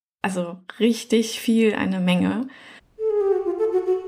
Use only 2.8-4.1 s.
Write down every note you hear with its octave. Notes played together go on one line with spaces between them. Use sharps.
A4
G#4
G4
F#4
F4
A4
F#4
F#4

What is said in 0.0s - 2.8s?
also richtig viel, eine Menge.